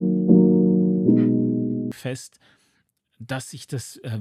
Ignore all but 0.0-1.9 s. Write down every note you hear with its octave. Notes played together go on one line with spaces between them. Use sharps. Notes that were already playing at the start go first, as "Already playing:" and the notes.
Already playing: D#3 F#3 A#3
D#3 F#3 A#3
B2 G#3 D#4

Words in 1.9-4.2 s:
fest, dass sich das äh,